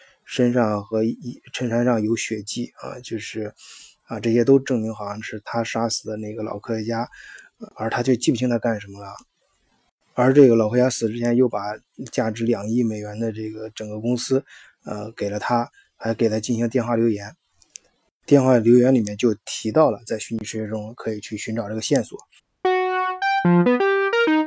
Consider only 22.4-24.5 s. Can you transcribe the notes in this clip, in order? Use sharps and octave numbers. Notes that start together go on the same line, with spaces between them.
F#4
G5
F3
B3
G4
A#4
D#4